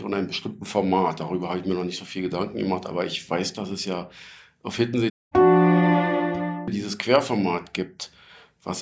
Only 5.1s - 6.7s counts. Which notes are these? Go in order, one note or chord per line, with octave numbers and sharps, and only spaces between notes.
F3 D4 F#4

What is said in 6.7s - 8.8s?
dieses Querformat gibt, was